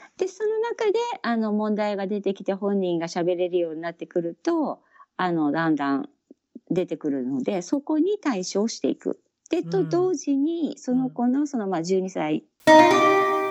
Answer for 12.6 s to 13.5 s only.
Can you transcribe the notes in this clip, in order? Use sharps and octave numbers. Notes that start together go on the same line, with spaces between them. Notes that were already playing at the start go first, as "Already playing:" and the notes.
D#4
F4
G4